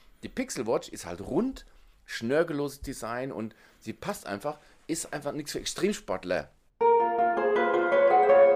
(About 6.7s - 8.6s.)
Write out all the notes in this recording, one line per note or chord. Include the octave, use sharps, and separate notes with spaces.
A#4
F4
F4
G#4 C5
F4 B4
F4 C5
B4 C#5
G#4 F#5
C5
F4 C#5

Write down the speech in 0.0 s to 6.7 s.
Die Pixel Watch ist halt rund, schnörkelloses Design und sie passt einfach, ist einfach nichts für Extremsportler.